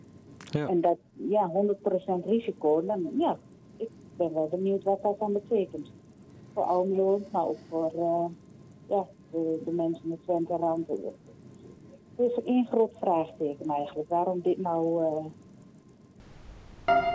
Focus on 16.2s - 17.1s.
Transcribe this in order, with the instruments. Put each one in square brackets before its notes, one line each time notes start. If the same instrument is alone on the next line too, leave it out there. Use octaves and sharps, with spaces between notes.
[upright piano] F5